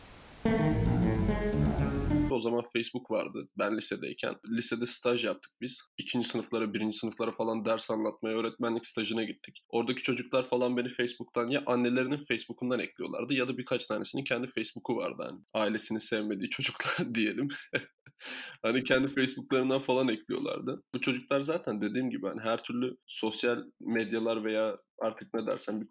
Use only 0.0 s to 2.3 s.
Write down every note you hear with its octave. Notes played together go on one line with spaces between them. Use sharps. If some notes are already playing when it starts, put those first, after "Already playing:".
A3
D#3
A1
A#1
A2
F#1
G#3
D2
C#2
C#3
F1
D4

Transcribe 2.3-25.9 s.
O zaman Facebook vardı. Ben lisedeyken. Lisede staj yaptık biz. İkinci sınıflara, birinci sınıflara falan ders anlatmaya öğretmenlik stajına gittik. Oradaki çocuklar falan beni Facebook'tan ya annelerinin Facebook'undan ekliyorlardı ya da birkaç tanesinin kendi Facebook'u vardı hani. Ailesini sevmediği çocuklar diyelim. Hani kendi Facebook'larından falan ekliyorlardı. Bu çocuklar zaten dediğim gibi hani her türlü sosyal medyalar veya artık ne dersen bir